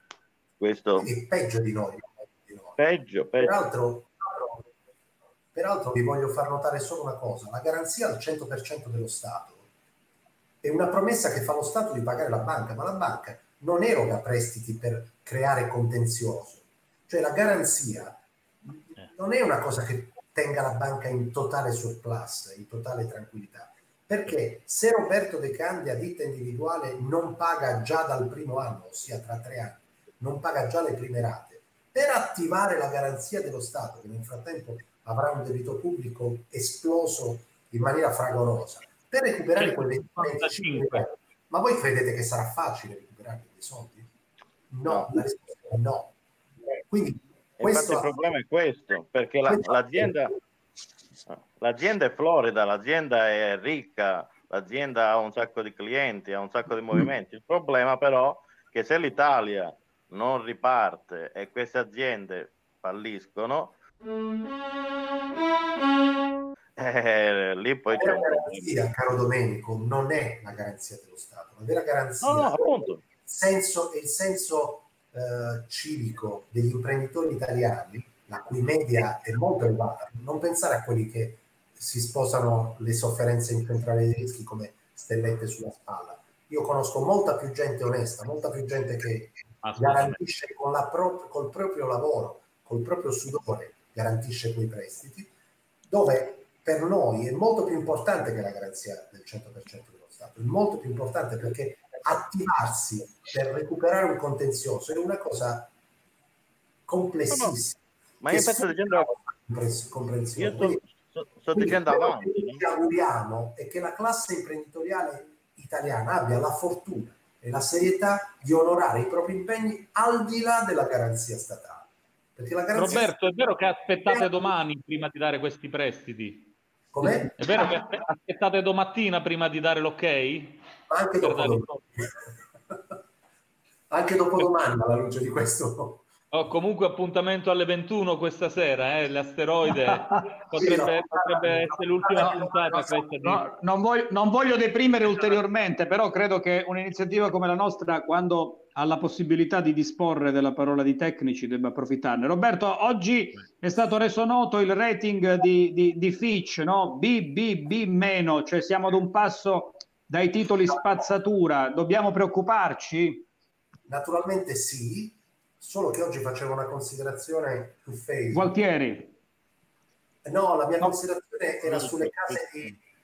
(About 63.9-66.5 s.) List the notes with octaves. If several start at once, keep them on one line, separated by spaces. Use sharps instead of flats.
A3
C#4
E4
C#4